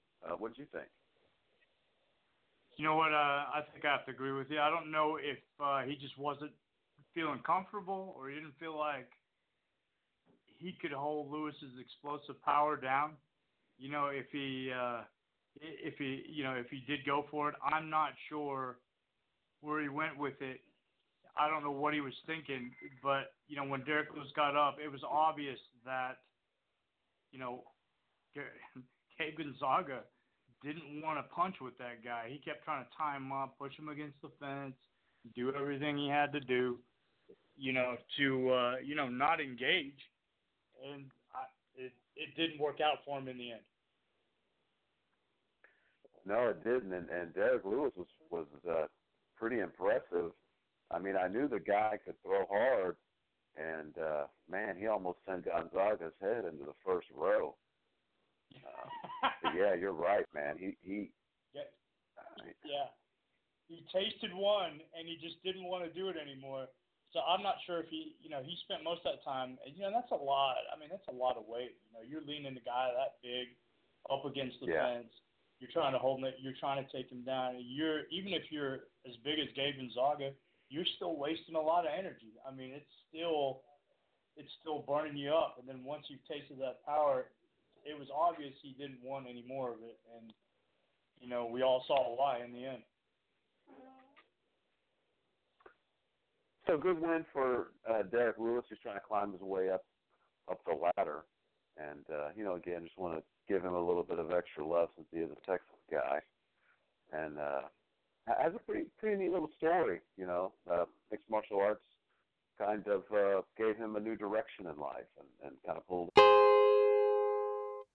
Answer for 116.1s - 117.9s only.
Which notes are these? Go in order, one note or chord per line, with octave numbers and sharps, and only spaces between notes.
G#4 C5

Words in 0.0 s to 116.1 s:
Uh, what did you think? You know what? Uh, I think I have to agree with you. I don't know if uh, he just wasn't feeling comfortable or he didn't feel like he could hold Lewis's explosive power down. You know, if he uh, if he you know if he did go for it, I'm not sure where he went with it. I don't know what he was thinking, but you know when Derrick Lewis got up, it was obvious that you know Gabe Gonzaga didn't want to punch with that guy. He kept trying to tie him up, push him against the fence, do everything he had to do, you know, to uh, you know not engage, and I, it it didn't work out for him in the end. No, it didn't, and, and Derrick Lewis was was uh, pretty impressive. I mean, I knew the guy could throw hard, and uh, man, he almost sent Gonzaga's head into the first row. Uh, yeah, you're right, man. He he. Yeah. Yeah. He tasted one and he just didn't want to do it anymore. So I'm not sure if he, you know, he spent most of that time. And, you know, that's a lot. I mean, that's a lot of weight. You know, you're leaning the guy that big up against the Yeah. fence. You're trying to hold it. You're trying to take him down. And you're even if you're as big as Gabe Gonzaga, you're still wasting a lot of energy. I mean, it's still, it's still burning you up. And then once you've tasted that power, it was obvious he didn't want any more of it. And you know, we all saw why in the end. So good win for uh, Derrick Lewis, who's trying to climb his way up up the ladder. And uh, you know, again, just want to give him a little bit of extra love since he is a Texas guy, and uh, has a pretty pretty neat little story. You know, uh, mixed martial arts kind of uh, gave him a new direction in life, and, and kind of pulled